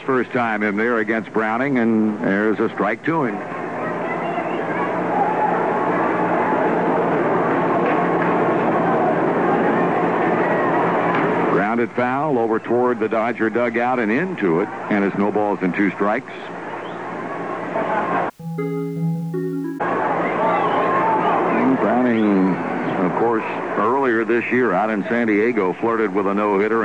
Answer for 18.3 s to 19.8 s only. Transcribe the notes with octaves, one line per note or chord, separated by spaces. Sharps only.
E3
C#4 G#4
C#4
E3
E3
C#4 F#4
C#4
E4